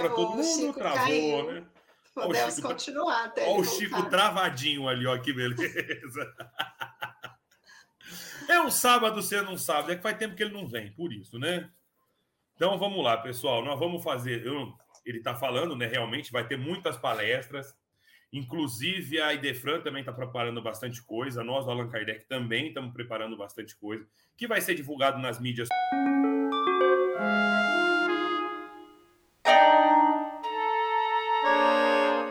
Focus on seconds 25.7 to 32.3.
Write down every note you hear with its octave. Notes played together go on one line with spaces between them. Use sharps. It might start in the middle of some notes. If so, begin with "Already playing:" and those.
F#5
C#4
C#4
A4
D6
F#4
C5
G#3 E5 F5
D#4 F4
G#4
D4 D#4 G5 A#5
A4 A#5
A#3 D4 G#4 C5 C#5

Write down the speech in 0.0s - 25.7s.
para todo mundo, Chico travou, caiu. né? Podemos Chico, continuar até. Olha o Chico travadinho ali, ó, que beleza. É um sábado sendo um sábado, é que faz tempo que ele não vem, por isso, né? Então vamos lá, pessoal. Nós vamos fazer. Eu, ele está falando, né? Realmente vai ter muitas palestras. Inclusive, a Idefran também está preparando bastante coisa. Nós, do Allan Kardec, também estamos preparando bastante coisa. Que vai ser divulgado nas mídias